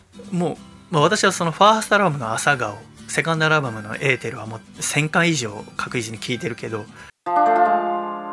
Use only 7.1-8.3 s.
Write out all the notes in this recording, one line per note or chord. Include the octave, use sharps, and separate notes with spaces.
F3
D4
A3
F4
G#3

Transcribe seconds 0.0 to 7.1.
もう、まあ、私はそのファーストアルバムの「朝顔」セカンドアルバムの「エーテル」はもう1000回以上確実に聴いてるけど